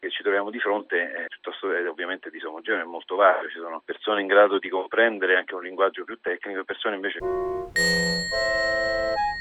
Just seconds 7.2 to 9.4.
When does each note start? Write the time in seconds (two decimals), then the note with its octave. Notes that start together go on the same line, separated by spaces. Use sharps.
7.21 F#2 F4 F#4
7.76 E2 F3 A#6
8.32 A2 C5 E5
9.16 G#5